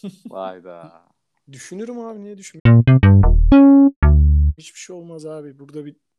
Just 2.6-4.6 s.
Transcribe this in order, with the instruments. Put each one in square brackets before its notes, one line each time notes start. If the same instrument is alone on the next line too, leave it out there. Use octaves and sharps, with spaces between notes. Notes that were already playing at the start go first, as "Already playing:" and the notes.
[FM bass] A#2
C3
G2
D#1
C#4
D2